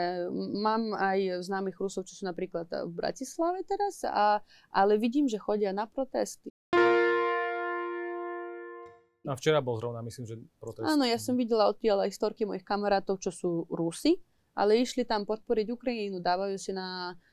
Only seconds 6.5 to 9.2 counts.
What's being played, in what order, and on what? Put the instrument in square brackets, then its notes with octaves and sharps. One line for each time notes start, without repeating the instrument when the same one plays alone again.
[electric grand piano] F4 A#4